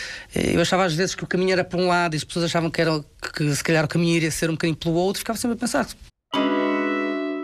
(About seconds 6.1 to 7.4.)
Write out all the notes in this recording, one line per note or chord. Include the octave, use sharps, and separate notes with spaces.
G#3 C#4 D4 F#4 B4 E5 B5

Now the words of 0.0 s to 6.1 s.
eh, eu achava às vezes que o caminho era para um lado e as pessoas achavam que, era, que se calhar o caminho iria ser um bocadinho pelo outro, ficava sempre a pensar,